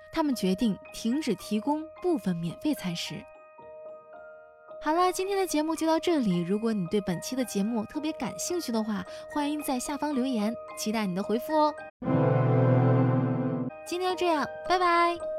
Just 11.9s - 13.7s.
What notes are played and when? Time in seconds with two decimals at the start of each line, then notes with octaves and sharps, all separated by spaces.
12.05 B2 D3 E3 C4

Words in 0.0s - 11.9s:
他们决定停止提供部分免费餐食。好了，今天的节目就到这里。如果你对本期的节目特别感兴趣的话，欢迎在下方留言，期待你的回复哦。